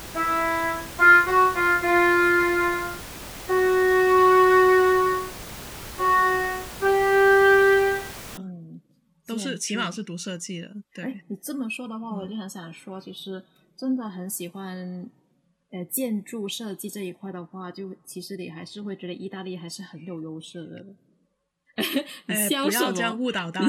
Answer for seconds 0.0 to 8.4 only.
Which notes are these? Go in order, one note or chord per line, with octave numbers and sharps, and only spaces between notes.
E4
F4
F#4
F4
F4
F#4
F#4
G4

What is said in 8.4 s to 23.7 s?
嗯，都是起码是读设计的。对，你这么说的话，我就很想说，其实真的很喜欢呃建筑设计这一块的话，就其实你还是会觉得意大利还是很有优势的。哎，不要这样误导大家！